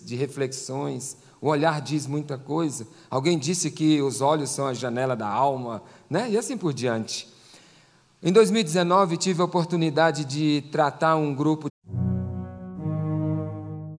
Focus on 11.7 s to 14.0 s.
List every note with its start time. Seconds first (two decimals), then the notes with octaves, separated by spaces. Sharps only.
11.87 F#2 B2 F#3
12.32 F#3
12.78 G#2 D#3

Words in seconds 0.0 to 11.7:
de reflexões. O olhar diz muita coisa. Alguém disse que os olhos são a janela da alma, né? E assim por diante. Em 2019 tive a oportunidade de tratar um grupo